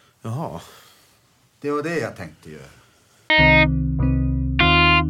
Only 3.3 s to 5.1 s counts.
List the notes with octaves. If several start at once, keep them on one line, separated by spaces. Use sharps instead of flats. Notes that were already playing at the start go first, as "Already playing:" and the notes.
Already playing: D#4
C2 C3 D#3 C4
C2 C3 D#3 C4
D#2 D#3 C4 D#4 F4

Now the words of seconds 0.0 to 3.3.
Jaha. det var det jag tänkte göra.